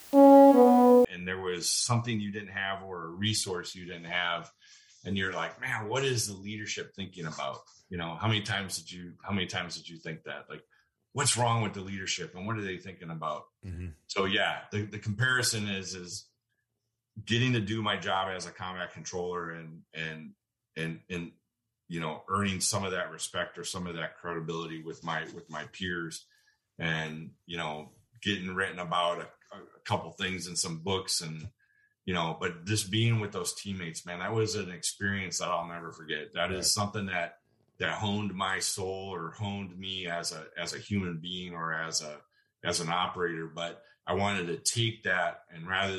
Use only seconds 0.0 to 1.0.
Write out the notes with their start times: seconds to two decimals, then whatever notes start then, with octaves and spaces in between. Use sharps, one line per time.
0.14 C#4
0.54 B3